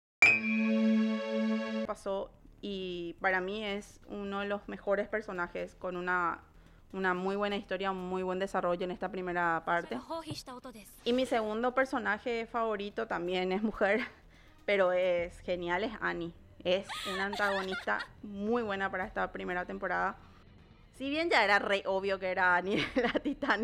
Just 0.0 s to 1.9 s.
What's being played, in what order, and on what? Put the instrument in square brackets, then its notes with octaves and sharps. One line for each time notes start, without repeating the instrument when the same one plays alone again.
[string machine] A3 C#5 [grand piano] D7 D#7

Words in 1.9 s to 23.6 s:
pasó y para mí es uno de los mejores personajes con una, una muy buena historia, un muy buen desarrollo en esta primera parte. Y mi segundo personaje favorito también es mujer, pero es genial, es Annie. Es una antagonista muy buena para esta primera temporada si bien ya era re obvio que era Annie, la titán